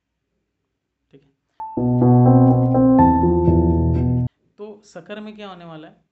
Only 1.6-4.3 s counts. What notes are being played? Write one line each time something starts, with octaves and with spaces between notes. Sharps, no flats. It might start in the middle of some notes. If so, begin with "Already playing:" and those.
Already playing: A5
B2
B2
C4
C4
C4
E2 A5
F3
E2
B2
B2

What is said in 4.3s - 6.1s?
तो सकर में क्या होने वाला है?